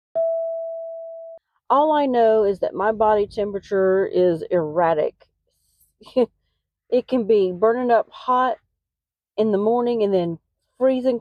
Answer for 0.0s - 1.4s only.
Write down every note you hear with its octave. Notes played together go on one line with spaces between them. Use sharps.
E5